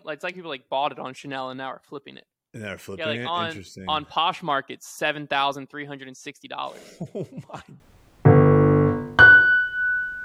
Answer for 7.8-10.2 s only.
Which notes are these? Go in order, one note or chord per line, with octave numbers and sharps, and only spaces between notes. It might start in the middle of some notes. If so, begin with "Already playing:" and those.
G1
F#6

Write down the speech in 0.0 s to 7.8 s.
It's like people like bought it on Chanel and now are flipping it. And they're flipping Yeah, like it. on Interesting. on Poshmark, it's seven thousand three hundred and sixty dollars. oh my